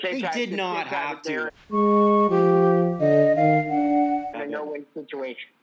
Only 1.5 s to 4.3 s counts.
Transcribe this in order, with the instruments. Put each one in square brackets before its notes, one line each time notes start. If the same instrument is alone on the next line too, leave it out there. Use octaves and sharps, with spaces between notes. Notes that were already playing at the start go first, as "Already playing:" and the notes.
[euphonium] G#3 [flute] C#6
[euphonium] F3 [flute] G4
[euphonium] D3 [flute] D#5
[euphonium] D#3 [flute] F5
[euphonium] D4 [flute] F#5